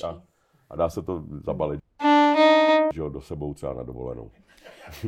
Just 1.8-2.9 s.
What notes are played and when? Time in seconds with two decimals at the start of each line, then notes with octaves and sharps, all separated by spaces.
2.02 D4
2.36 D#4